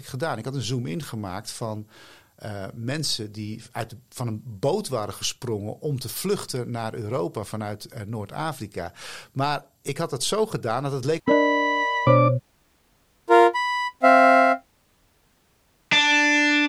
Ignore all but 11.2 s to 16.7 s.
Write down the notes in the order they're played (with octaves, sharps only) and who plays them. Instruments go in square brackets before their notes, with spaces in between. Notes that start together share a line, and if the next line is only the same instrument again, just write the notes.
[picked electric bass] C4 D4 [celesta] A#4 D5 D#5 [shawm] B5
[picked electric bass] B2 [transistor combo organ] D4 D6 [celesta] C5 C#5
[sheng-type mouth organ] F4 A#4
B5
C4 E5 F5
[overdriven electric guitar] D4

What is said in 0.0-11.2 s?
ik gedaan? Ik had een zoom-in gemaakt van uh, mensen die uit, van een boot waren gesprongen om te vluchten naar Europa vanuit uh, Noord-Afrika. Maar ik had het zo gedaan dat het leek